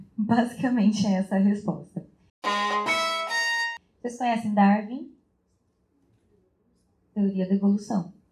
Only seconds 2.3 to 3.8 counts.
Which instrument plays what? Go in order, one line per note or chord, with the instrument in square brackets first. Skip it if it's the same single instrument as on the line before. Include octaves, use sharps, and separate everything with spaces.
[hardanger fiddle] G#3
[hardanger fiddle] E5 [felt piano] B5 C#7
[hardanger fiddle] A#5